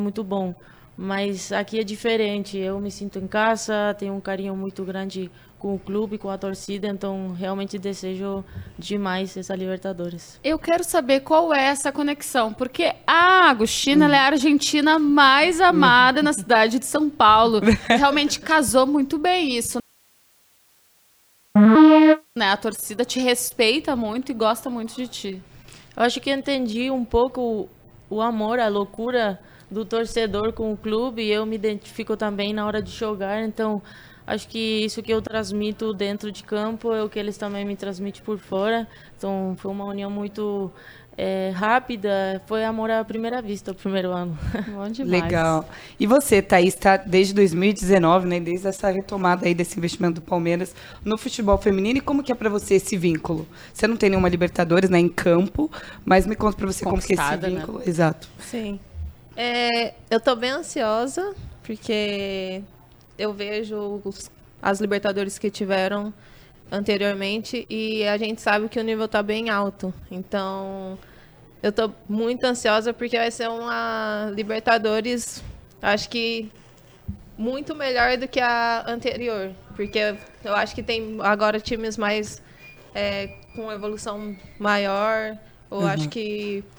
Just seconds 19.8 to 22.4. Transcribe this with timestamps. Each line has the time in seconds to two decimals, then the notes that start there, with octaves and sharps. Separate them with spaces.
21.55 G#3
21.65 A3
21.75 D#4